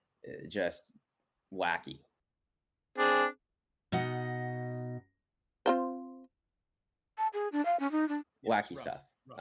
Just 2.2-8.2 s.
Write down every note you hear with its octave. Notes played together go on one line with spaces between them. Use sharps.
C4 D4 G#4
B2 D#4 D#5 F#5
C4 F4 C5
A5
G#4
D4
F5
C#4
D#4
D4